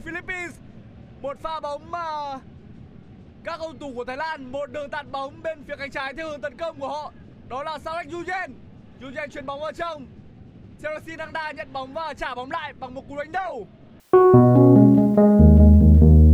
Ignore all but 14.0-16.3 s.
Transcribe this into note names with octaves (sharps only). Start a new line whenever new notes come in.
F#4
B2
C#4
G#3
G#3
G#3
D#2
G#3
D#2
D#2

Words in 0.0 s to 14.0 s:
Philippines. Một pha bóng mà các cầu thủ của Thái Lan, một đường tạt bóng bên phía cánh trái theo hướng tấn công của họ. Đó là Sarek Yuyen Julian chuyền bóng vào trong. Chelsea đang đa nhận bóng và trả bóng lại bằng một cú đánh đầu.